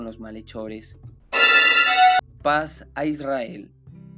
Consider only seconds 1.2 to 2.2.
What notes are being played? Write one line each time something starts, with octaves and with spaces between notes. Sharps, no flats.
E6 F6 A6 B6
F#5